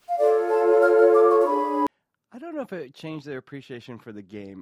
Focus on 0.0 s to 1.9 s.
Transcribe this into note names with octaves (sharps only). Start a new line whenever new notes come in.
F5
F4 A4 C#5 D5
A5
F6
F6
D6
C#6
C#6
D4 G#4 C#5 B5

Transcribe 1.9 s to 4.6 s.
I don't know if it changed their appreciation for the game.